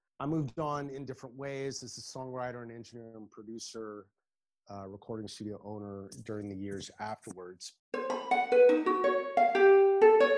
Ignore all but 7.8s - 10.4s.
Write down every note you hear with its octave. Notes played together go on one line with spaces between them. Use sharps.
C5
B5
F#5
B4
D#4
F#4
C#5
F5
G4
A4
C#5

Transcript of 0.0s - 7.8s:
I moved on in different ways as a songwriter and engineer and producer uh, recording studio owner during the years afterwards.